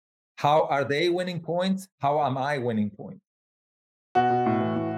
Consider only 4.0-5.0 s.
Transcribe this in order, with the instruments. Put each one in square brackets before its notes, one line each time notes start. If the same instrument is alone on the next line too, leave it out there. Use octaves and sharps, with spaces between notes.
[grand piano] B2 F#4
B2
A2
E3
A2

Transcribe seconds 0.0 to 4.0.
how are they winning points? How am I winning points?